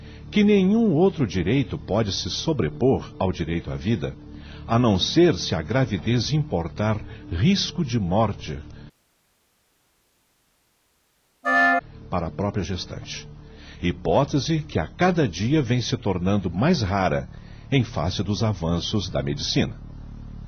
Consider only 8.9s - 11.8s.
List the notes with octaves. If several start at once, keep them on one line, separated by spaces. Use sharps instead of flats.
C4 D5 F5 D#6